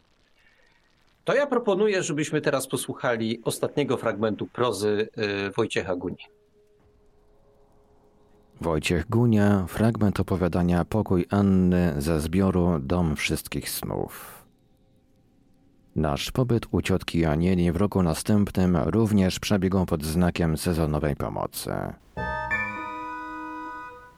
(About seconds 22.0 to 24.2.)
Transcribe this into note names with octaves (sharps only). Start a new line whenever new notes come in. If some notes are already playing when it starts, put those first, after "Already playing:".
B1 D#4 A5
G#2 B4 C#6 D#6 A6 D7
D#4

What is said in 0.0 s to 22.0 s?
To ja proponuję, żebyśmy teraz posłuchali ostatniego fragmentu prozy y, Wojciecha Guni. Wojciech Gunia, fragment opowiadania Pokój Anny ze zbioru Dom Wszystkich Snów. Nasz pobyt u ciotki Anieli w roku następnym również przebiegł pod znakiem sezonowej pomocy.